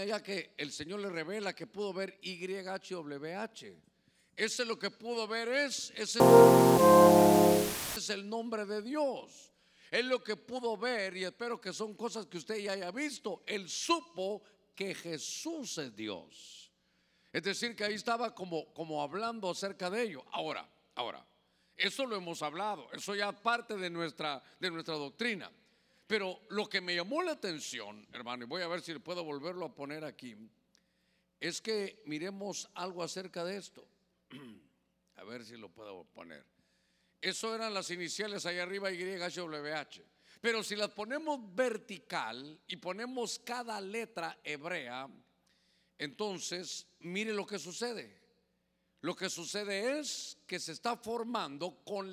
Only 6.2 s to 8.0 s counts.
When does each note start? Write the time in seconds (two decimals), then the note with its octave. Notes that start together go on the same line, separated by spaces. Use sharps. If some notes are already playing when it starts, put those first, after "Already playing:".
Already playing: C3 F3 A#3
6.30 A#4
6.78 G#2 F3 G#3 C5